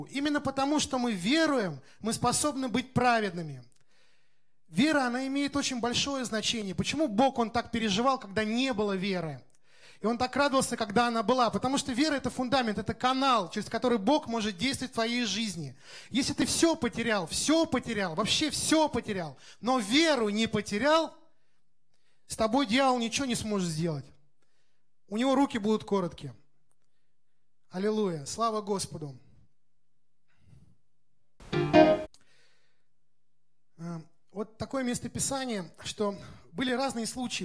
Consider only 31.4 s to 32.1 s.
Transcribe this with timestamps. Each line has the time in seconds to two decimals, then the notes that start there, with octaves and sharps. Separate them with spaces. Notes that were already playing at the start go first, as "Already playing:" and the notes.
31.52 D3 F4 G4
31.73 F3 G#3 C4 D#4 F4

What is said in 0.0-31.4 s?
Именно потому, что мы веруем, мы способны быть праведными. Вера, она имеет очень большое значение. Почему Бог, Он так переживал, когда не было веры? И он так радовался, когда она была, потому что вера– это фундамент, это канал, через который Бог может действовать в твоей жизни. Если ты все потерял, все потерял, вообще все потерял, но веру не потерял, с тобой дьявол ничего не сможет сделать. У него руки будут короткие. Аллилуйя, слава Господу.